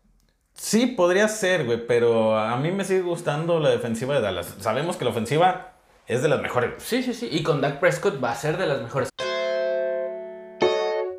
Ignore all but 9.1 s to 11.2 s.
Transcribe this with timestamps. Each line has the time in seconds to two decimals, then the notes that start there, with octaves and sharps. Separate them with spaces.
9.20 F#3 A3 C5 G#5
10.62 F#4 A4 C#5 D#5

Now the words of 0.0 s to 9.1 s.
Sí, podría ser, güey, pero a mí me sigue gustando la defensiva de Dallas. Sabemos que la ofensiva es de las mejores. Sí, sí, sí. Y con Dak Prescott va a ser de las mejores.